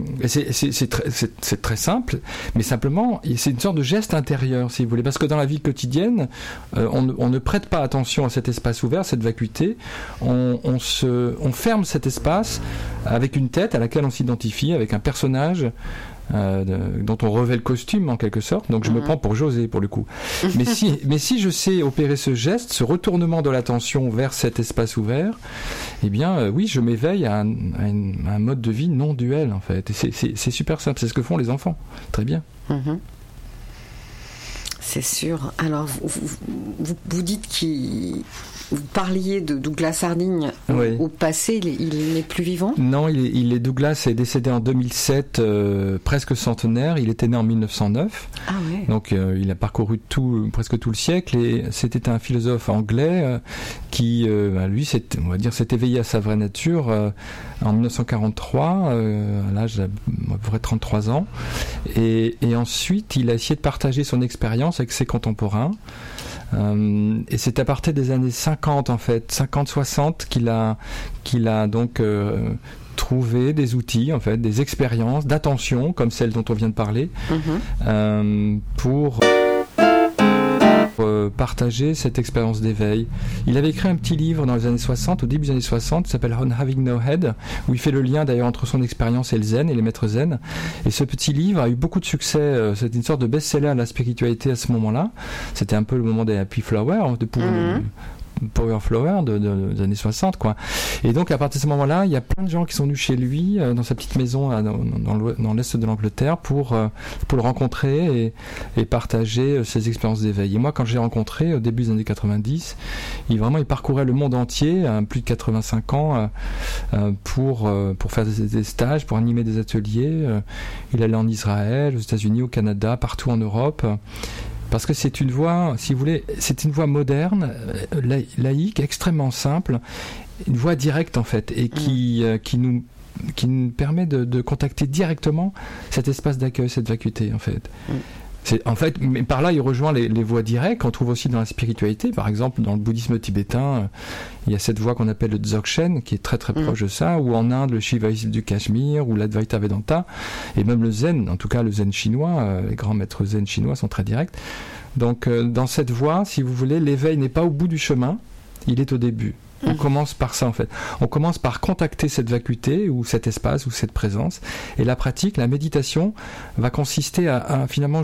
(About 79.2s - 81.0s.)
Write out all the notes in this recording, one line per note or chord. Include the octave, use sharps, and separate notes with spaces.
D4 F#4 A#4 D5
E4 F4 A4 F5
D3 G#3 C4
D3 G3 A3 D#4 F4 G4